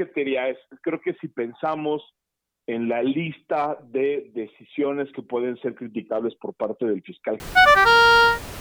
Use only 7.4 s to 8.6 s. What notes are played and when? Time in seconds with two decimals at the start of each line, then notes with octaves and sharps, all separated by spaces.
7.56 F#5
7.66 D5
7.76 G4
7.86 A#4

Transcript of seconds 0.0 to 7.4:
que diría es, creo que si pensamos en la lista de decisiones que pueden ser criticables por parte del fiscal